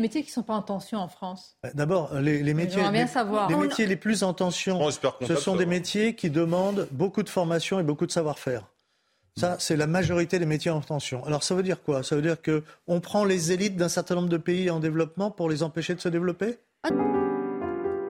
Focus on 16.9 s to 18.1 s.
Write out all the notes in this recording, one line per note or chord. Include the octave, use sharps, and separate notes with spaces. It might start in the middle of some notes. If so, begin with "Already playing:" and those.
Already playing: D3 G3 B3 C#4 G4
G#4
G4
F4
G4